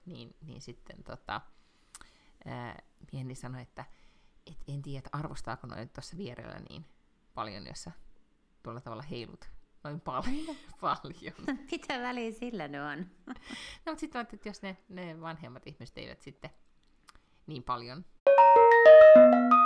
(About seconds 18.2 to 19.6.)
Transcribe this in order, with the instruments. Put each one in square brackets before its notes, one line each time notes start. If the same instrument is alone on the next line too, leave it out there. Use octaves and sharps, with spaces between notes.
[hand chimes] C#5
A#5
A#4
A#6
D#5
E6
B3
F5
D#6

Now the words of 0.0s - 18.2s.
niin, niin sitten tota, ää, mieheni sanoi, että et en tiedä, että arvostaako noin tuossa vierellä niin paljon, jos sä tuolla tavalla heilut noin paljon. paljon. Mitä väliä sillä ne on? no, mutta sitten että jos ne, ne vanhemmat ihmiset eivät sitten niin paljon